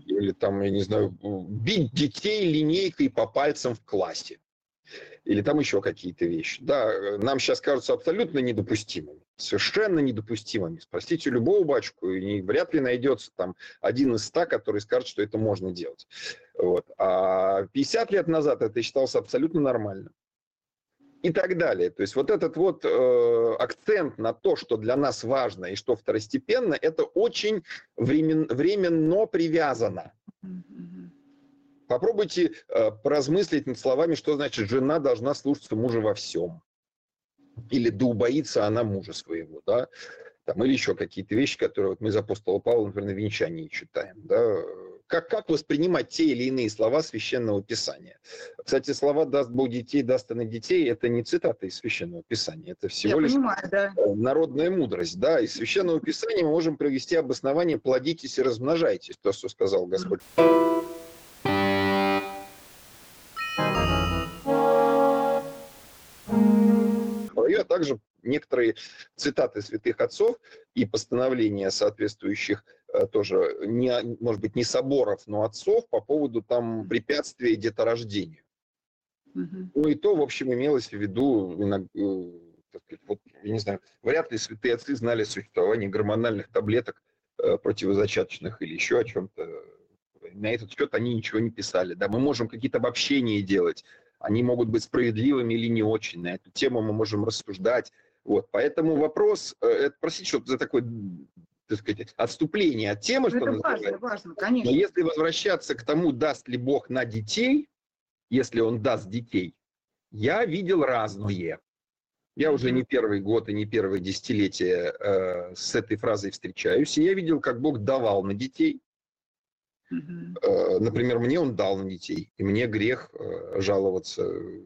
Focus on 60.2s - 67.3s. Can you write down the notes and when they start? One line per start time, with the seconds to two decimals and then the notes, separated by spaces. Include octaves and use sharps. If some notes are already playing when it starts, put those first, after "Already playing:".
60.38 E4 F4 G4 B4 E5
61.46 D4 G4
63.37 E6 A#6 D#7
63.58 B2 D#3 G3 D#4 C5 G#5
63.75 G#1 F2 C#3 A#3 D#4 D#6 E6 F7
63.88 E3 C#4
64.10 E3
64.46 D#3 A#3 C#4
66.29 G#3 A#3